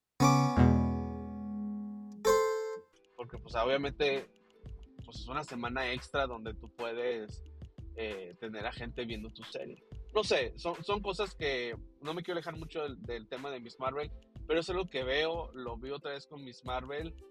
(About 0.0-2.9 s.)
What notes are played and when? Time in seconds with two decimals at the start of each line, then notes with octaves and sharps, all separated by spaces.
0.20 C#3 B3 C#4 D6
0.57 E2 B2 G#3
2.25 A4 C5 C6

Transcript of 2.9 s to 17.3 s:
porque pues obviamente pues es una semana extra donde tú puedes eh, tener a gente viendo tu serie. No sé, son, son cosas que no me quiero alejar mucho del, tema de Miss Marvel, pero es algo que veo, lo vi otra vez con Miss Marvel,